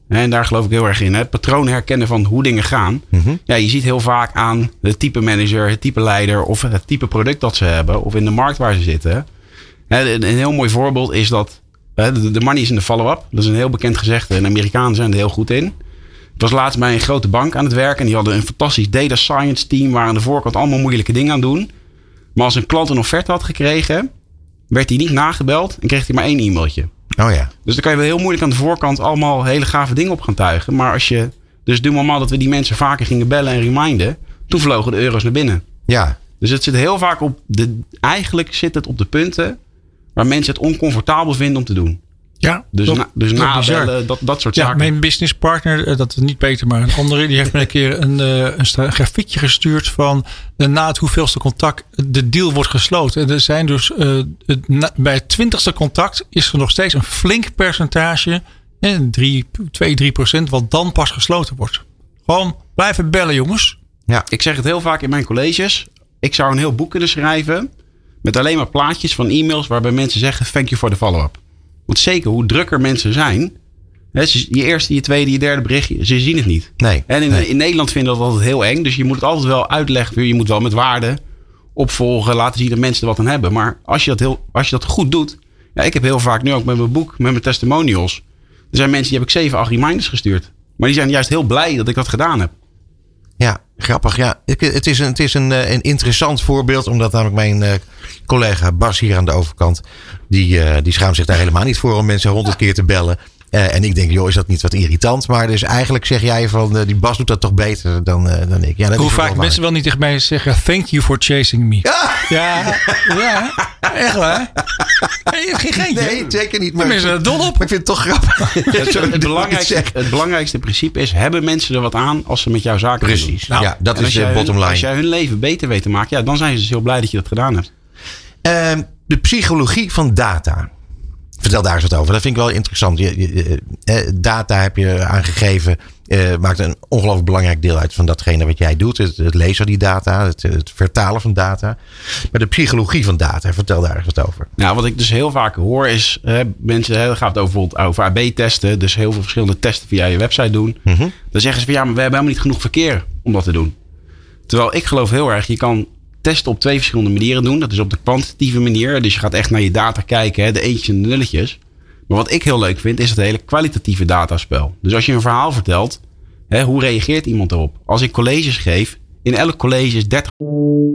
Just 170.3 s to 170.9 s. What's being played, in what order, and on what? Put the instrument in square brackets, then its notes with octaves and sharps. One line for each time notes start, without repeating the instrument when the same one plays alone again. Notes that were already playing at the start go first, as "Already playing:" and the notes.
[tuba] D3